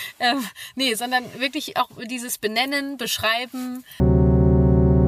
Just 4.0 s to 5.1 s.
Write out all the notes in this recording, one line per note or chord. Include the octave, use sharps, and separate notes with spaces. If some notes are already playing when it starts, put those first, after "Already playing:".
Already playing: D2 C3 F#3